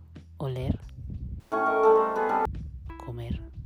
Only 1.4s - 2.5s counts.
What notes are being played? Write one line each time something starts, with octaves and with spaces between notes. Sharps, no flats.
A2 C#4 C#6
A#4 D#5
G3 A3 A4
C5 A#5
B3 G#4 A4
G3 C4 A4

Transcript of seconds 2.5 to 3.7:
comer,